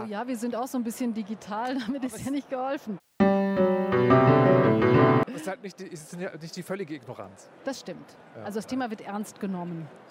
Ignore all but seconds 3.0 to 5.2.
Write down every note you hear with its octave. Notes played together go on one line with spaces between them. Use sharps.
G3
F#3
B2
C3
D3
F#3
A2
B2
D3
C3